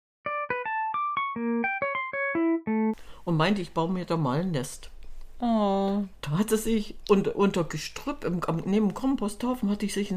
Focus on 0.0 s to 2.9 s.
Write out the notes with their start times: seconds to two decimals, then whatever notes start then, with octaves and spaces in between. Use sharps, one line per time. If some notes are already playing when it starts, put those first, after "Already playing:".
0.26 D5
0.50 B4
0.66 A5
0.94 D6
1.17 C#6
1.36 A#3
1.64 G5
1.82 C#5
1.95 C6
2.13 C#5
2.35 E4
2.67 A3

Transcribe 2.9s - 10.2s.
und meinte, ich baue mir da mal ein Nest. oh. Da hat sie sich unter, unter Gestrüpp im, neben dem Komposthaufen hatte ich sich ein